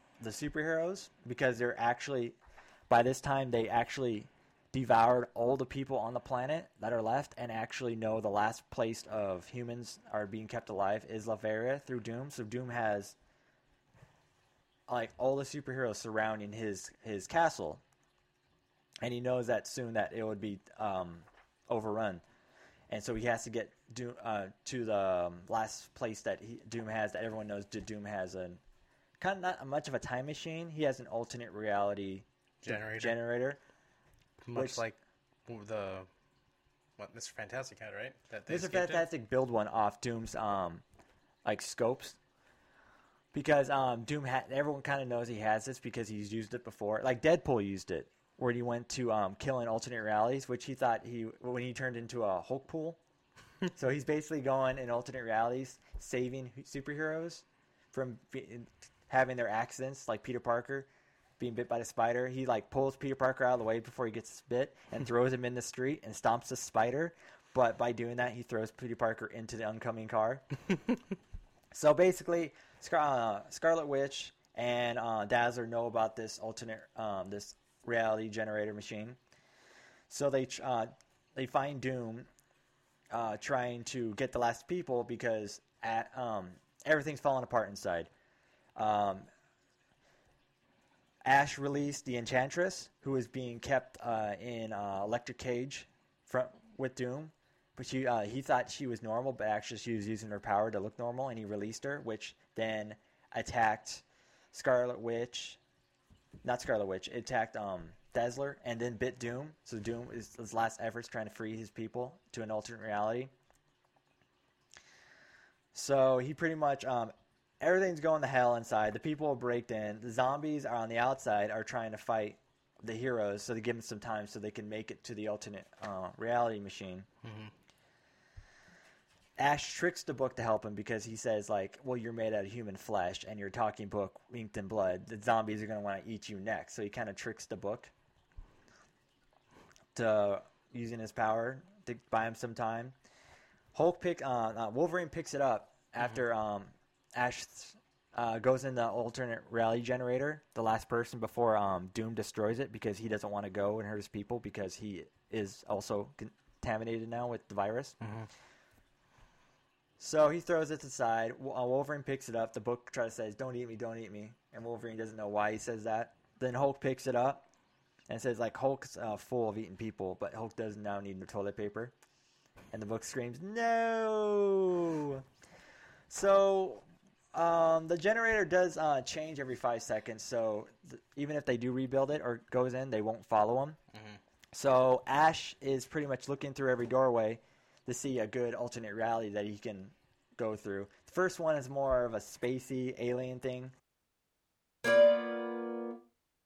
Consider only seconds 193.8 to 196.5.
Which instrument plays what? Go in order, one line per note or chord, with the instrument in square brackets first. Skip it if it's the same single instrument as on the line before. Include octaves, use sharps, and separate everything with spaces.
[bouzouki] A#3 B3 F4 D5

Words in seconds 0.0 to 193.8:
the superheroes because they're actually by this time they actually devoured all the people on the planet that are left and actually know the last place of humans are being kept alive is Latveria through Doom. So Doom has like all the superheroes surrounding his his castle, and he knows that soon that it would be um, overrun, and so he has to get Doom uh, to the um, last place that he, Doom has that everyone knows. Doom has a kind of not much of a time machine. He has an alternate reality Generator. generator. Much which- like the what Mr. Fantastic had, right? That Mr. escaped it? Fantastic build one off Doom's um like scopes because um Doom ha- everyone kind of knows he has this because he's used it before. Like Deadpool used it where he went to um killing alternate realities, which he thought he when he turned into a Hulk pool. so he's basically going in alternate realities, saving superheroes from having their accidents, like Peter Parker being bit by the spider. He like pulls Peter Parker out of the way before he gets bit and throws him in the street and stomps the spider. But by doing that, he throws Peter Parker into the oncoming car. so basically, Scar- uh, Scarlet Witch and uh, Dazzler know about this alternate, um, this reality generator machine. So they uh, they find Doom uh, trying to get the last people because at um, everything's falling apart inside. Um, Ash released the Enchantress, who is being kept uh, in uh, electric cage from with Doom. But she, uh, he thought she was normal, but actually she was using her power to look normal, and he released her, which then attacked Scarlet Witch. Not Scarlet Witch. It attacked um, Dazzler, and then bit Doom. So Doom is his last efforts trying to free his people to an alternate reality. So he pretty much um, everything's going to hell inside. The people are breaked in. The zombies are on the outside are trying to fight the heroes, so they give them some time so they can make it to the alternate uh, reality machine. Ash tricks the book to help him because he says like, "Well, you're made out of human flesh, and you're talking book inked in blood. The zombies are going to want to eat you next." So he kind of tricks the book to using his power to buy him some time. Hulk pick uh, uh, Wolverine picks it up after um, Ash uh, goes in the alternate rally generator, the last person before um, Doom destroys it because he doesn't want to go and hurt his people because he is also contaminated now with the virus. So he throws it aside. Wo- uh, Wolverine picks it up. The book tries to says, "Don't eat me, don't eat me," and Wolverine doesn't know why he says that. Then Hulk picks it up and says, "Like Hulk's uh, full of eating people, but Hulk does now need the toilet paper." And the book screams, "No!" So Um, the generator does uh, change every five seconds, so th- even if they do rebuild it or goes in, they won't follow him. So Ash is pretty much looking through every doorway to see a good alternate reality that he can go through. The first one is more of a spacey alien thing.